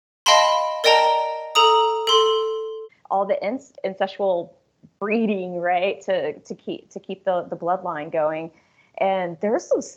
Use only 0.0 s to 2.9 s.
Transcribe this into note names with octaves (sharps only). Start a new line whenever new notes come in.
D#5 F5 G5 A5 B5 C6
A#4 D5 D#5 G5 A5 A#5
A4 A#5 D#6
A4 C6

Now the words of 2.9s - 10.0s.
all the inc- incestual breeding right to to keep to keep the the bloodline going. And there's some